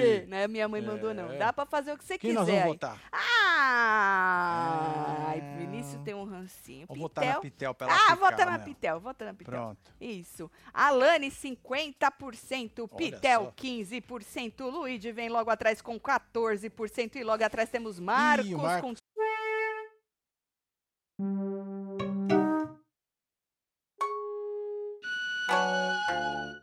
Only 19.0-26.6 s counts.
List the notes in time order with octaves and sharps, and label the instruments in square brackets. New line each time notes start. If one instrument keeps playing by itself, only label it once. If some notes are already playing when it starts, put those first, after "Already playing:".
[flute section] A4
[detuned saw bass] G3
[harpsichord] C#5
[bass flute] D#4 [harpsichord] G4 E5 F#5
[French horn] G#4 [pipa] C#6
[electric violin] F#6
[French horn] F#3 [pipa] B3 D4 C#5 [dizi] G#5
[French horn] D2 [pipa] F3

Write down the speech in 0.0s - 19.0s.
unite. Não é minha mãe mandou, não. É. Dá pra fazer o que você Quem quiser. nós vamos votar? Ah! É. Ai, Vinícius tem um rancinho. Vou votar na Pitel pra ela Ah, vota na né? Pitel, vota na Pitel. Pronto. Isso. Alane, 50%. Pitel, só. 15%. Luigi vem logo atrás com 14%. E logo atrás temos Marcos, Ih, o com Marcos.